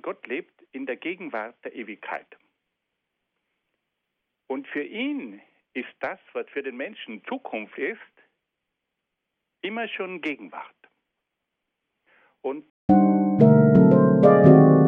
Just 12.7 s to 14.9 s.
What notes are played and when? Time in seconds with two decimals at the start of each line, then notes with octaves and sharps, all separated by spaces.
12.89 G3 D4 D#4 C5 F#5
13.39 B2 D3 A3 A#4 E5
13.75 F#3 C4 E4 A4
13.91 C5
14.23 G#4 D5 D#5 F5
14.44 D#3 G#3 C4 F#4 G4 D5